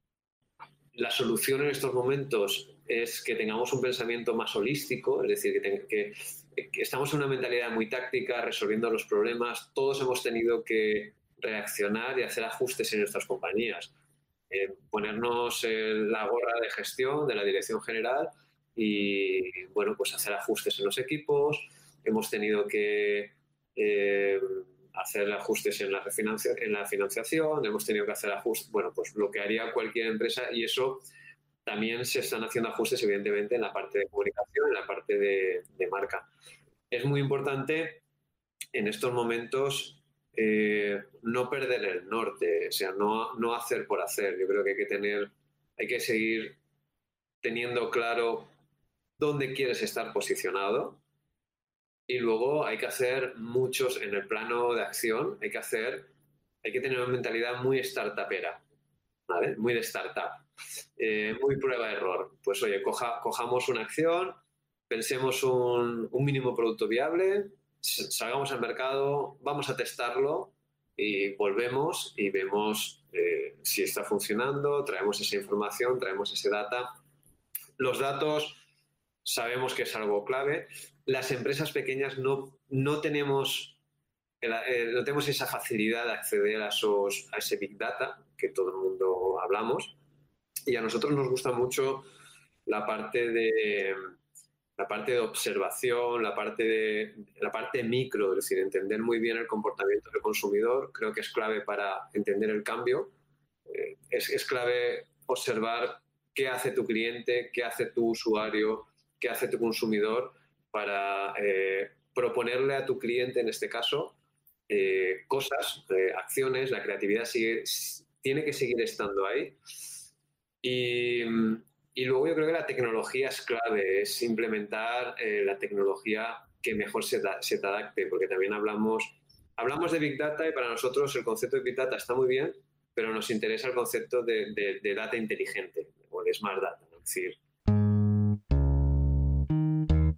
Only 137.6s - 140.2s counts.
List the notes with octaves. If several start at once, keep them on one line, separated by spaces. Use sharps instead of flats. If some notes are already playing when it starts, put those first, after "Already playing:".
G#2
C#2
D#3
D#2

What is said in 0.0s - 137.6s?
la solución en estos momentos es que tengamos un pensamiento más holístico, es decir, que, que, que, estamos en una mentalidad muy táctica, resolviendo los problemas. Todos hemos tenido que reaccionar y hacer ajustes en nuestras compañías. Eh, ponernos la gorra de gestión de la dirección general y, bueno, pues hacer ajustes en los equipos. Hemos tenido que eh, hacer ajustes en la, en la financiación, hemos tenido que hacer ajustes, bueno, pues lo que haría cualquier empresa y eso también se están haciendo ajustes, evidentemente, en la parte de comunicación, en la parte de, de marca. Es muy importante en estos momentos eh, no perder el norte, o sea, no, no hacer por hacer. Yo creo que hay que tener, hay que seguir teniendo claro dónde quieres estar posicionado y luego hay que hacer muchos en el plano de acción, hay que hacer, hay que tener una mentalidad muy startupera, Muy de startup, eh, muy prueba-error. Pues oye, coja, cojamos una acción, pensemos un, un mínimo producto viable, salgamos al mercado, vamos a testarlo y volvemos y vemos eh, si está funcionando, traemos esa información, traemos ese data. Los datos sabemos que es algo clave. Las empresas pequeñas no, no, tenemos, eh, no tenemos esa facilidad de acceder a, esos, a ese big data que todo el mundo hablamos. Y a nosotros nos gusta mucho la parte de la parte de observación, la parte, de, la parte micro, es decir, entender muy bien el comportamiento del consumidor, creo que es clave para entender el cambio. Eh, es, es, clave observar qué hace tu cliente, qué hace tu usuario, qué hace tu consumidor para eh, proponerle a tu cliente, en este caso, eh, cosas, acciones, la creatividad sigue, tiene que seguir estando ahí. Y, luego yo creo que la tecnología es clave, es implementar eh, la tecnología que mejor se, te adapte, porque también hablamos, hablamos de Big Data y para nosotros el concepto de Big Data está muy bien, pero nos interesa el concepto de, data inteligente o de Smart Data, es decir,